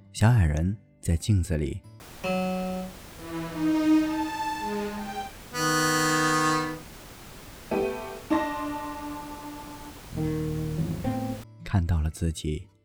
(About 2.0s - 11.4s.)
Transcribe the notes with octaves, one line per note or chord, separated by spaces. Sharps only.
F#3
E3
D#4
A5
G#3
G5
D#3 B3
A3 B3 G4 D#7
D4 D#5 A5 C6 A#6
D#1 D#3
G#1 E2 F3 F#3
A2 B3 C4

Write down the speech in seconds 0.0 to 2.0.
小矮人在镜子里